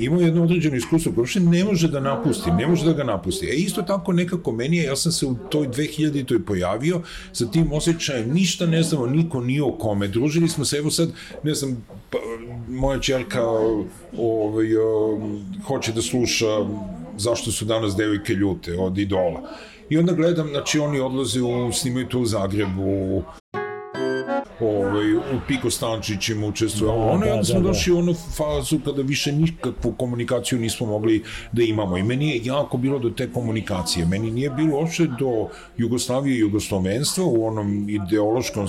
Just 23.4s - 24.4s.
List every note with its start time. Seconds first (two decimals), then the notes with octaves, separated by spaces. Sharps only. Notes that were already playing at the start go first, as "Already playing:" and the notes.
23.54 F#4 G#4
23.94 C3 E4 G6
24.27 B3 C#4